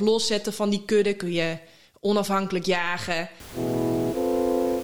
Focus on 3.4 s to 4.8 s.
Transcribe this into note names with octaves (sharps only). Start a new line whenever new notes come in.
A1 B2 E4 G#4
C4 F4 A4 B4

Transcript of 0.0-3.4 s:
loszetten van die kudde. Kun je onafhankelijk jagen.